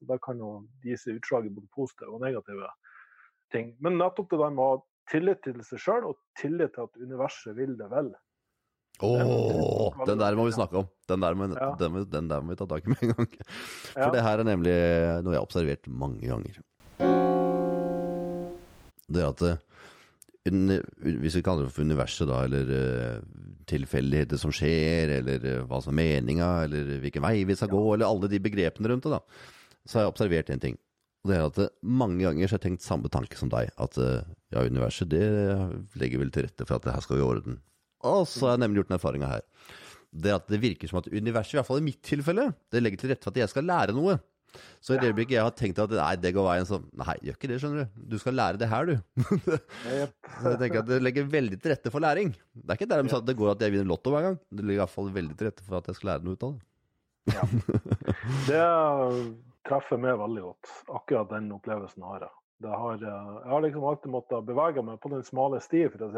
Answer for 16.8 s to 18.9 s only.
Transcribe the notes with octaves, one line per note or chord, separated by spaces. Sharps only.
F3 C#4 D4 F#4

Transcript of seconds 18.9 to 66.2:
Det at eh, hvis vi kaller det for universet, da, eller uh, tilfeldigheter som skjer, eller hva som er meninga, eller hvilken vei vi skal ja. gå, eller alle de begrepene rundt det, da, så har jeg observert en ting. Det er at mange ganger så har jeg tenkt samme tanke som deg, at ja, universet det legger vel til rette for at det her skal gå i orden. Og så har jeg nemlig gjort den erfaringa her det at det virker som at universet, i hvert fall i mitt tilfelle, det legger til rette for at jeg skal lære noe. Så i det øyeblikket jeg har tenkt at nei, det går veien, så nei, gjør ikke det, skjønner du. Du skal lære det her, du. så jeg tenker at det legger veldig til rette for læring. Det er ikke der de sa at det går at jeg vinner Lotto hver gang. Det hvert fall veldig til rette for at jeg skal lære noe ut av det. ja. Det treffer meg veldig godt. Akkurat den opplevelsen har jeg. Har, jeg har liksom alltid måttet bevege meg på den smale sti, for å si